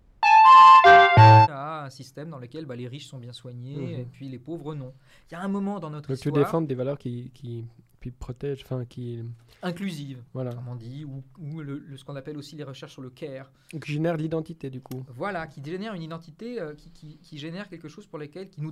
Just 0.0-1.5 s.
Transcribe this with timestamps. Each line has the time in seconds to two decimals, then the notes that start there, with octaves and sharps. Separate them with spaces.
0.23 G#5 A5
0.43 C6
0.84 G4 F5
1.17 A2 A5